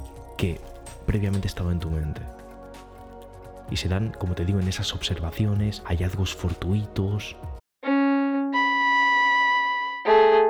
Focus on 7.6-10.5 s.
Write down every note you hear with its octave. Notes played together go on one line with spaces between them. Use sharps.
C#4
B5
A3 G#4